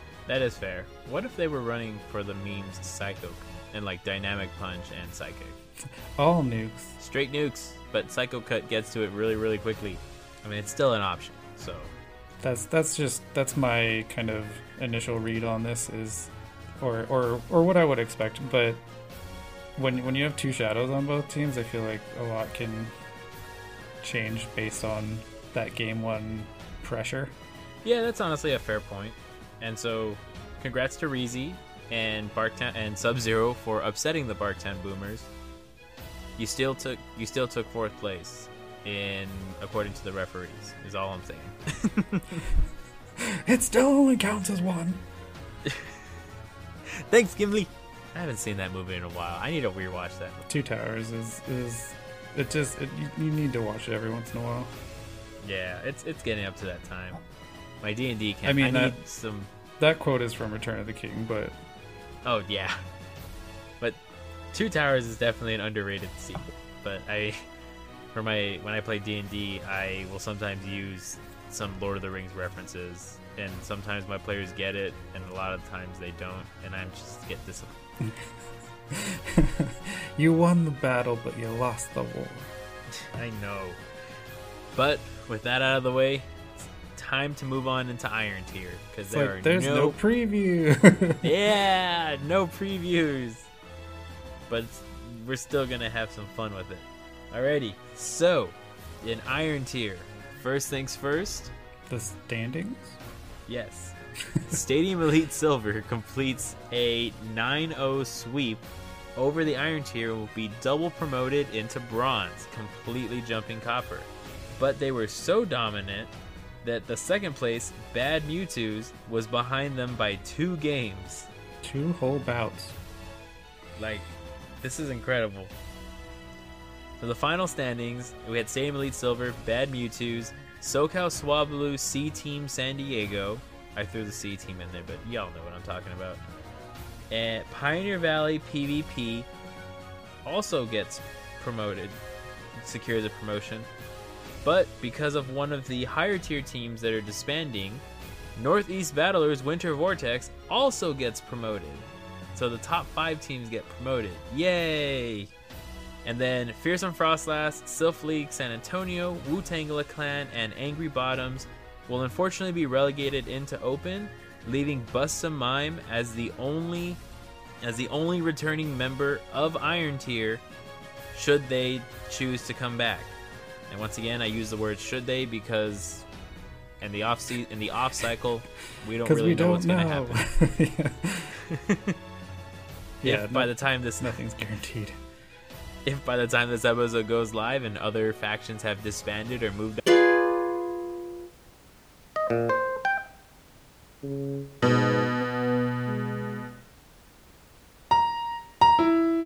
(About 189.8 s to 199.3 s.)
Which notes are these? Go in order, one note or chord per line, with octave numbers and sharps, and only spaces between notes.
F4 G#4 B4 D5
D#5
A#2
C5
G5
C#3
G#2 B2
B3
G#3
A#5
A#5
E4